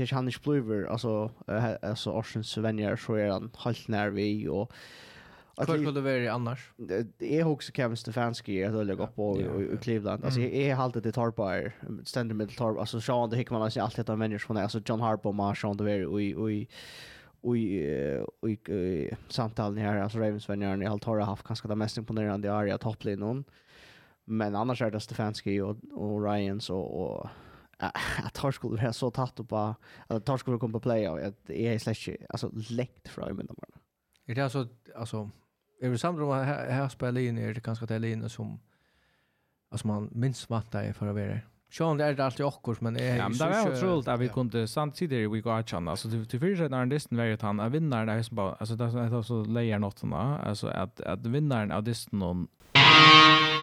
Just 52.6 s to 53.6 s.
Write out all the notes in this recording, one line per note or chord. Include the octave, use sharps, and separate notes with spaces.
C#3
D3
D#3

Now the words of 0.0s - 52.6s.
ikke han ikke blir, altså, altså Orsens venner, så er han halvt nær vi, og Hur skulle det vara annars? det är också Kevin Stefanski att lägga upp på i Cleveland. Alltså jag har alltid det torpar ständer med tar alltså Sean det Hickman alltså allt detta människor från alltså John Harbaugh och Sean det och och och samtal samtalen här alltså Ravens vänner i allt har haft ganska det mest imponerande area att någon. Men annars är det Stefanski och och Ryan så och att tar skulle vara så tatt upp att tar skulle komma på play och att är slash alltså läkt från i mina. Det alltså alltså Jag vill samtidigt om här, här spelar in är det ganska det linje som alltså man minst vattnar i att världen. Sean det är det alltid också men är Ja, men det är otroligt att vi kunde samtidigt vi går att känna alltså till till första när den var att han är vinnaren där som bara alltså det är så lejer något såna alltså att att vinnaren av distan någon